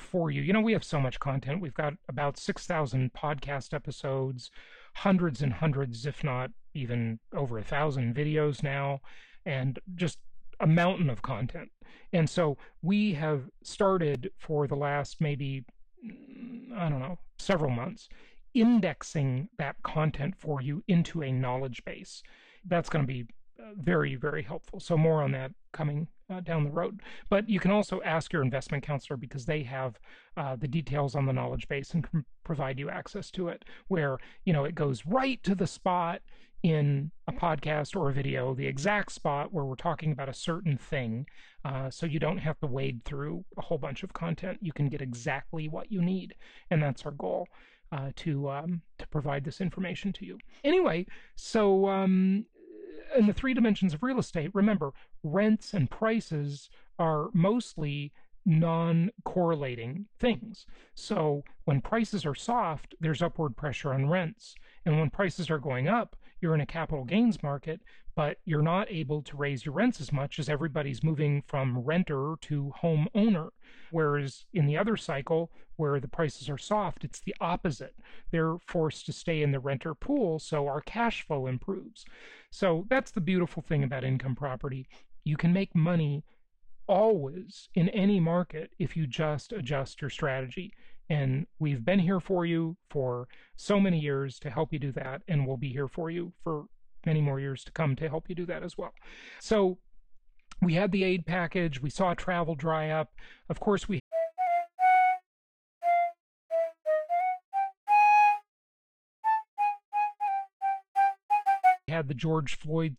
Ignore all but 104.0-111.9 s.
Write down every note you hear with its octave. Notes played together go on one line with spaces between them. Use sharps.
E5
F#5
F5
F#5
F5
E5
D#5
F5
F#5
G5
G#5
A5
G#5
G#5
G#5
G5
G5
G5
G#5
G5
F#5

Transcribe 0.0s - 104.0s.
for you. You know, we have so much content. We've got about 6,000 podcast episodes, hundreds and hundreds, if not even over a thousand videos now, and just a mountain of content. And so we have started for the last maybe I don't know, several months, indexing that content for you into a knowledge base. That's going to be very, very helpful. So, more on that coming uh, down the road. But you can also ask your investment counselor because they have uh, the details on the knowledge base and can provide you access to it, where you know it goes right to the spot in a podcast or a video, the exact spot where we're talking about a certain thing. Uh, so you don't have to wade through a whole bunch of content. You can get exactly what you need. And that's our goal. Uh, to um, to provide this information to you. Anyway, so um, in the three dimensions of real estate, remember rents and prices are mostly non correlating things. So when prices are soft, there's upward pressure on rents. And when prices are going up, you're in a capital gains market, but you're not able to raise your rents as much as everybody's moving from renter to home owner. Whereas in the other cycle, where the prices are soft, it's the opposite. They're forced to stay in the renter pool, so our cash flow improves. So that's the beautiful thing about income property. You can make money always in any market if you just adjust your strategy. And we've been here for you for so many years to help you do that, and we'll be here for you for many more years to come to help you do that as well. So we had the aid package. We saw travel dry up. Of course, we